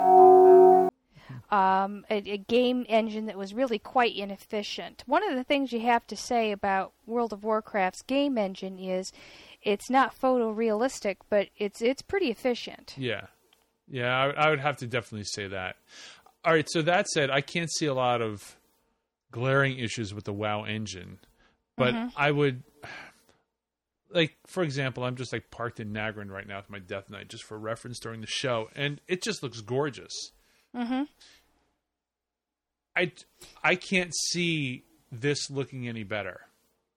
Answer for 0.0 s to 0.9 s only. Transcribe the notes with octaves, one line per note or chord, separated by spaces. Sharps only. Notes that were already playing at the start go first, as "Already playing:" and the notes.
Already playing: C#3 F#3
F#2
C#3 F#3
F#4